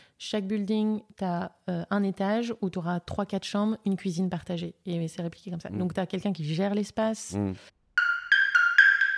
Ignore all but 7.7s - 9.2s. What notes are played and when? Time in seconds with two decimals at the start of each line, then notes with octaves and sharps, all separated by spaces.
7.98 F6
8.32 G6
8.55 F6
8.78 G6
9.01 G6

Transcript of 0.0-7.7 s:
Chaque building, tu as un étage où tu auras 3-4 chambres, une cuisine partagée. Et c'est répliqué comme ça. Hmm. Donc, tu as quelqu'un qui gère l'espace.